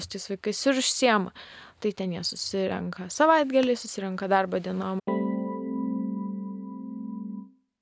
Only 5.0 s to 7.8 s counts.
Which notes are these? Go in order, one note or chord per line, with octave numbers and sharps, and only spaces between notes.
G3 A3 C4 B5